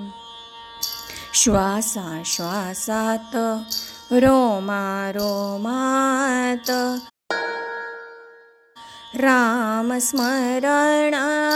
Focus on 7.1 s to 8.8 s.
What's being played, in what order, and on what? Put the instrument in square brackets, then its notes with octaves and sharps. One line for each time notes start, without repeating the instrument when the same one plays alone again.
[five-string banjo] A#4 [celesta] F#6 G#6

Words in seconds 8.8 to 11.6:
रामस्मरण